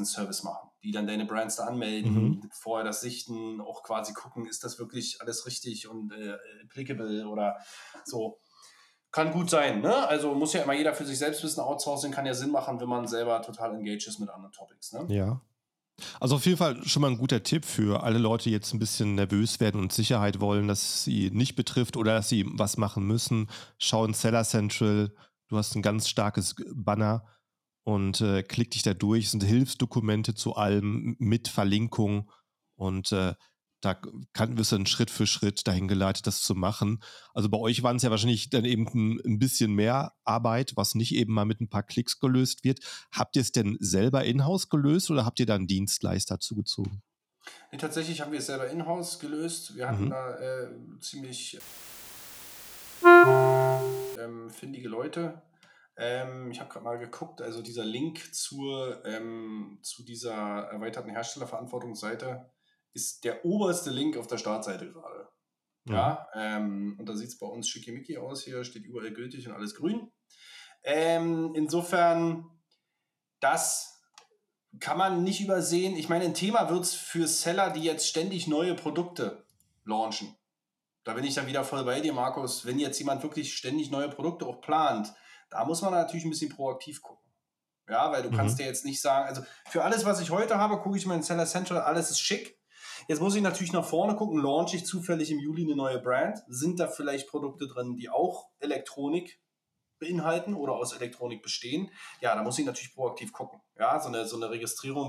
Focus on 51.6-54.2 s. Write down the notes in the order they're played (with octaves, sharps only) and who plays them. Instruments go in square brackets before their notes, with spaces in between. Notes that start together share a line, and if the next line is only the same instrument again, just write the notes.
[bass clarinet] F4
C3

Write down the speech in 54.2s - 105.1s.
ähm, findige Leute. Ähm, ich habe gerade mal geguckt, also dieser Link zur, ähm, zu dieser erweiterten Herstellerverantwortungsseite ist der oberste Link auf der Startseite gerade. Ja, ähm, und da sieht es bei uns schickimicki aus. Hier steht überall gültig und alles grün. Ähm, insofern, das kann man nicht übersehen. Ich meine, ein Thema wird es für Seller, die jetzt ständig neue Produkte launchen. Da bin ich dann wieder voll bei dir, Markus. Wenn jetzt jemand wirklich ständig neue Produkte auch plant, da muss man natürlich ein bisschen proaktiv gucken. Ja, weil du mhm. kannst dir jetzt nicht sagen, also für alles, was ich heute habe, gucke ich mal in Seller Central, alles ist schick. Jetzt muss ich natürlich nach vorne gucken, launche ich zufällig im Juli eine neue Brand? Sind da vielleicht Produkte drin, die auch Elektronik beinhalten oder aus Elektronik bestehen? Ja, da muss ich natürlich proaktiv gucken. Ja, so eine, so eine Registrierung